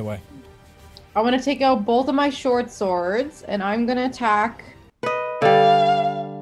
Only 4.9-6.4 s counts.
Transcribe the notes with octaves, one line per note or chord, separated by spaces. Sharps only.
B4 D#5
D3 G3 F5